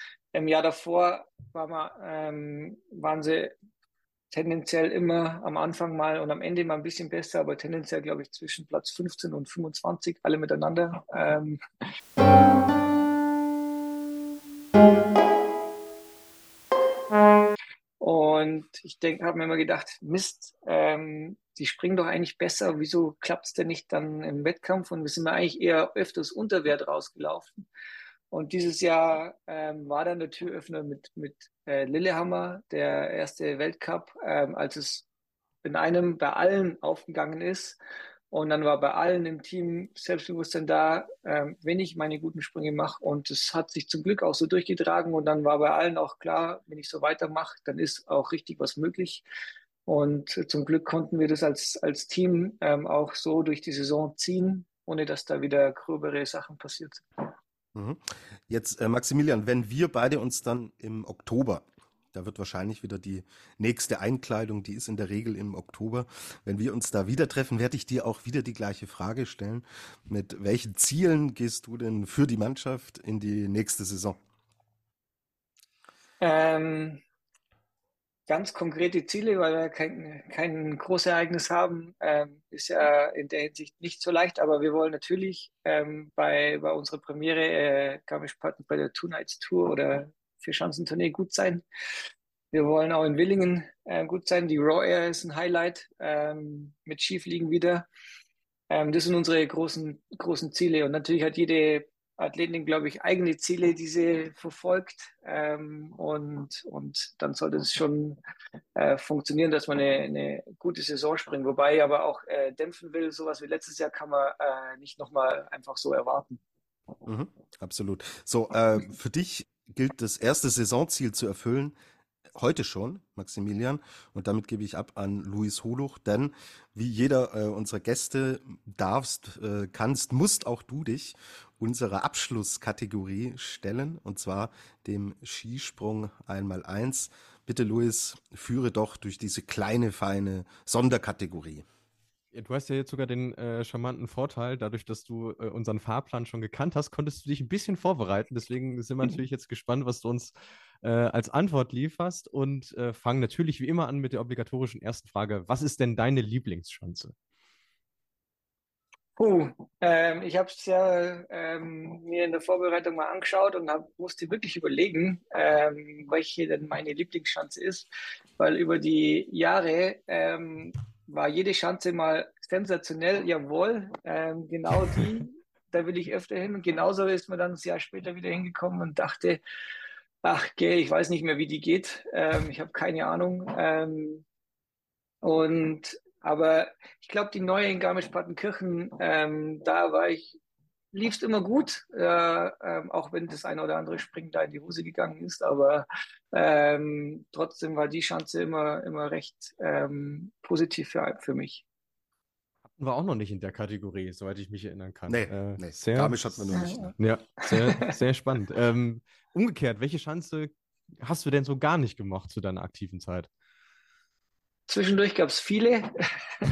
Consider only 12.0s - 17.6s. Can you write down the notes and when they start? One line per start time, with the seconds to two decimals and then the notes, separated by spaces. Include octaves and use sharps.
12.17 G2 C4 C#4 A#4 C#5 G5
12.68 D4
14.74 G#3 F4 G4
15.16 E4 G#4
16.72 C5
17.11 G#3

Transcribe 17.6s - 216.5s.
und ich denke, habe mir immer gedacht, Mist, ähm, die springen doch eigentlich besser, wieso klappt's denn nicht dann im Wettkampf? Und wir sind eigentlich eher öfters unter Wert rausgelaufen. Und dieses Jahr ähm, war dann der Türöffner mit, mit äh, Lillehammer, der erste Weltcup, ähm, als es in einem bei allen aufgegangen ist und dann war bei allen im Team Selbstbewusstsein da, ähm, wenn ich meine guten Sprünge mache. Und es hat sich zum Glück auch so durchgetragen. Und dann war bei allen auch klar, wenn ich so weitermache, dann ist auch richtig was möglich. Und zum Glück konnten wir das als, als Team ähm, auch so durch die Saison ziehen, ohne dass da wieder gröbere Sachen passiert sind. Mhm. Jetzt, äh, Maximilian, wenn wir beide uns dann im Oktober Da wird wahrscheinlich wieder die nächste Einkleidung, die ist in der Regel im Oktober. Wenn wir uns da wieder treffen, werde ich dir auch wieder die gleiche Frage stellen. Mit welchen Zielen gehst du denn für die Mannschaft in die nächste Saison? Ähm, ganz konkrete Ziele, weil wir kein, kein Großereignis haben, ähm, ist ja in der Hinsicht nicht so leicht, aber wir wollen natürlich ähm, bei, bei unserer Premiere äh, Garmisch-Partenkirchen bei der Two Nights Tour oder Vier-Schanzentournee gut sein. Wir wollen auch in Willingen äh, gut sein. Die Raw Air ist ein Highlight ähm, mit Skifliegen wieder. Ähm, das sind unsere großen, großen Ziele. Und natürlich hat jede Athletin, glaube ich, eigene Ziele, die sie verfolgt. Ähm, und, und dann sollte es schon äh, funktionieren, dass man eine, eine gute Saison springt. Wobei ich aber auch äh, dämpfen will, sowas wie letztes Jahr kann man äh, nicht nochmal einfach so erwarten. Mhm, absolut. So, äh, für dich gilt das erste Saisonziel zu erfüllen, heute schon, Maximilian, und damit gebe ich ab an Luis Holuch, denn wie jeder äh, unserer Gäste darfst, äh, kannst, musst auch du dich unserer Abschlusskategorie stellen, und zwar dem Skisprung einmal eins. Bitte, Luis, führe doch durch diese kleine, feine Sonderkategorie. Ja, du hast ja jetzt sogar den äh, charmanten Vorteil, dadurch, dass du äh, unseren Fahrplan schon gekannt hast, konntest du dich ein bisschen vorbereiten. Deswegen sind wir natürlich jetzt gespannt, was du uns äh, als Antwort lieferst und äh, fangen natürlich wie immer an mit der obligatorischen ersten Frage. Was ist denn deine Lieblingsschanze? Puh, ähm, ich habe es ja ähm, mir in der Vorbereitung mal angeschaut und hab, musste wirklich überlegen, ähm, welche denn meine Lieblingsschanze ist, weil über die Jahre ähm, war jede Schanze mal sensationell, jawohl, ähm, genau die, da will ich öfter hin und genauso ist man dann ein Jahr später wieder hingekommen und dachte, ach, gell, ich weiß nicht mehr, wie die geht, ähm, ich habe keine Ahnung. Ähm, und aber ich glaube, die neue in Garmisch-Partenkirchen, ähm, da war ich, lief's immer gut, äh, ähm, auch wenn das eine oder andere Springen da in die Hose gegangen ist. Aber ähm, trotzdem war die Chance immer, immer recht ähm, positiv für, für mich. Hatten wir auch noch nicht in der Kategorie, soweit ich mich erinnern kann. Nee, äh, nee. Sehr, Garmisch hatten wir noch nicht. Ne? Ja, sehr, sehr spannend. Ähm, umgekehrt, welche Chance hast du denn so gar nicht gemacht zu deiner aktiven Zeit? Zwischendurch gab es viele,